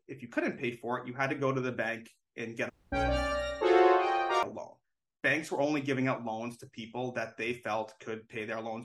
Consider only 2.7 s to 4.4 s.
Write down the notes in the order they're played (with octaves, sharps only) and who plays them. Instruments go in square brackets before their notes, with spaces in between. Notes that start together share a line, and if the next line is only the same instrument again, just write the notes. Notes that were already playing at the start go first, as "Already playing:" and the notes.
[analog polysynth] B1 C#4 G5
D5 F6
A#6
F4 F#4 G#4 A4 C5 C#5
D#5 G5
F#4 A#4 D5 F5 A#5 D6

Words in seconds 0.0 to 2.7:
If you couldn't pay for it, you had to go to the bank and get